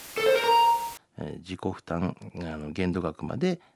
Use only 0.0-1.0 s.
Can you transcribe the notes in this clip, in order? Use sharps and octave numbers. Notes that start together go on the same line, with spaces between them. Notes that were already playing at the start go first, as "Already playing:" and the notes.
A4
C5
A#4
A#5